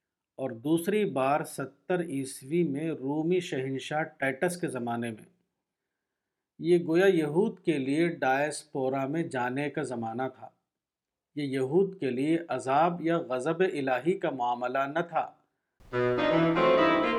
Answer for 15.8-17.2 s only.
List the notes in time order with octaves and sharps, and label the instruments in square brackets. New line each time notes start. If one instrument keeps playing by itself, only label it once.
[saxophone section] B2
F3 D4 D#4
E3
F3 F#3 A3 C4
G2 D#4 E4
A#3 F4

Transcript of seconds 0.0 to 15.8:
اور دوسری بار ستر عیسوی میں رومی شہنشاہ ٹائٹس کے زمانے میں۔ یہ گویا یہود کے لیے ڈائسپورا میں جانے کا زمانہ تھا۔ یہ یہود کے لیے عذاب یا غضب الہی کا معاملہ نہ تھا۔